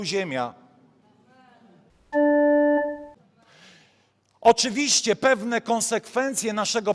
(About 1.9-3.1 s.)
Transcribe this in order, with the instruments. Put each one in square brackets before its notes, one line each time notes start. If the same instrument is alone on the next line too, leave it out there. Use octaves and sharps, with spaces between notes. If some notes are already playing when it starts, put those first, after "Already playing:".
[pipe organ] D4 D5